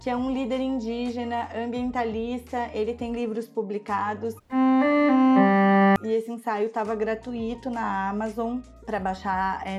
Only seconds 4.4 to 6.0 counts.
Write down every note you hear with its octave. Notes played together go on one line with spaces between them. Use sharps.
C4
D4
C4
G3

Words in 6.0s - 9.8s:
e esse ensaio estava gratuito na Amazon para baixar é,